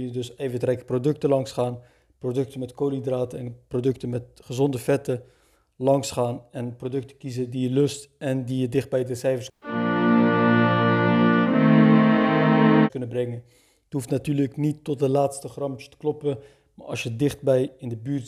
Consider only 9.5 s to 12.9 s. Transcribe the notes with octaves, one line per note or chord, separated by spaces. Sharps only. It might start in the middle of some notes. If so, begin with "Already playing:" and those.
A#2 F3 A#3 D4
D#3 A3 C4